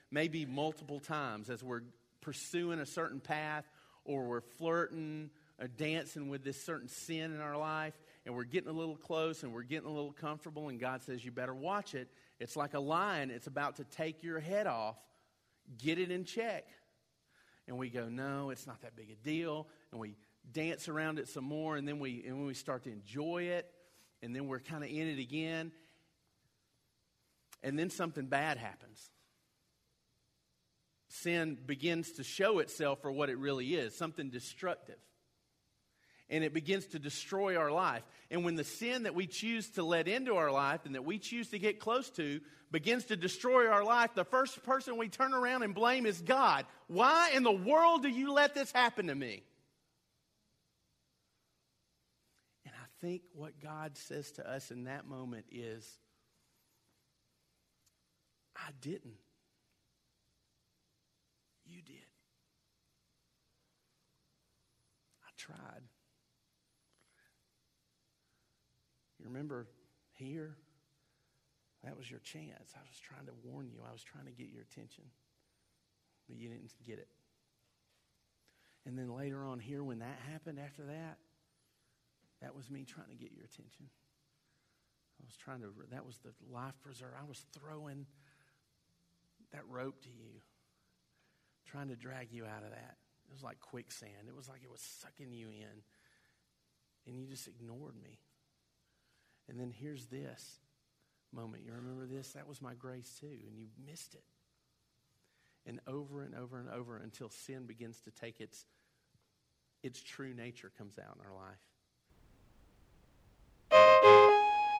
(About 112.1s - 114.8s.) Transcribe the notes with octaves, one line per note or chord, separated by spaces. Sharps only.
C5 D#5
G#4 C5
G#5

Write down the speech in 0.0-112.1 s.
maybe multiple times as we're pursuing a certain path or we're flirting or dancing with this certain sin in our life and we're getting a little close and we're getting a little comfortable and God says you better watch it. It's like a lion, it's about to take your head off. Get it in check. And we go, "No, it's not that big a deal." And we dance around it some more and then we and we start to enjoy it and then we're kind of in it again. And then something bad happens. Sin begins to show itself for what it really is something destructive. And it begins to destroy our life. And when the sin that we choose to let into our life and that we choose to get close to begins to destroy our life, the first person we turn around and blame is God. Why in the world do you let this happen to me? Think what God says to us in that moment is, I didn't. You did. I tried. You remember here? That was your chance. I was trying to warn you. I was trying to get your attention. But you didn't get it. And then later on here, when that happened after that, that was me trying to get your attention. I was trying to, that was the life preserver. I was throwing that rope to you, trying to drag you out of that. It was like quicksand. It was like it was sucking you in. And you just ignored me. And then here's this moment. You remember this? That was my grace too. And you missed it. And over and over and over until sin begins to take its, its true nature comes out in our life